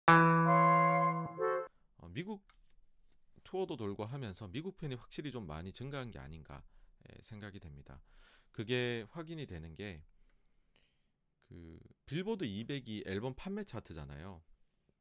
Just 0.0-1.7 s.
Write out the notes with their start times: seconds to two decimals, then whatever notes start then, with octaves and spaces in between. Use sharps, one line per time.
0.08 E3
0.46 C#5 F5 C6
1.38 F#4 A4 C5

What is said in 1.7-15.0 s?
어, 미국 투어도 돌고 하면서 미국 팬이 확실히 좀 많이 증가한 게 아닌가 예, 생각이 됩니다. 그게 확인이 되는 게그 빌보드 200이 앨범 판매 차트잖아요.